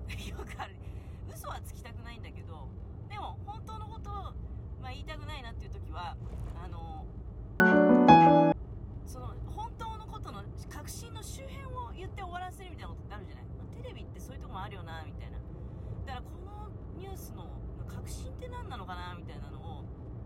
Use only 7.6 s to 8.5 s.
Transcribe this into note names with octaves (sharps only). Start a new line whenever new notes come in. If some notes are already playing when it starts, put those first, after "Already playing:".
Already playing: F#3 A3 F#6
D4
B3
E3 G#5
D4